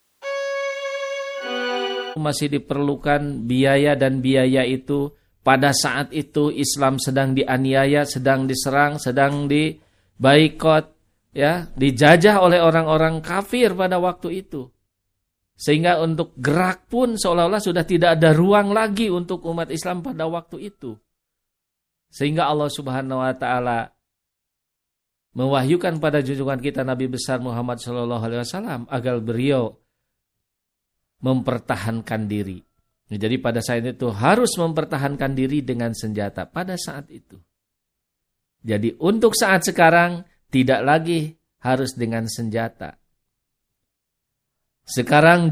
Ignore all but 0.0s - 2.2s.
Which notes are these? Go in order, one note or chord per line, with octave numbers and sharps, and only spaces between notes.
C#5
B3 G4 F#6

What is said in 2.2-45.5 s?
masih diperlukan biaya dan biaya itu pada saat itu Islam sedang dianiaya, sedang diserang, sedang dibaikot, ya, dijajah oleh orang-orang kafir pada waktu itu. Sehingga untuk gerak pun seolah-olah sudah tidak ada ruang lagi untuk umat Islam pada waktu itu. Sehingga Allah Subhanahu wa taala mewahyukan pada junjungan kita Nabi besar Muhammad sallallahu alaihi wasallam agar beliau mempertahankan diri jadi pada saat itu harus mempertahankan diri dengan senjata pada saat itu. Jadi untuk saat sekarang tidak lagi harus dengan senjata. Sekarang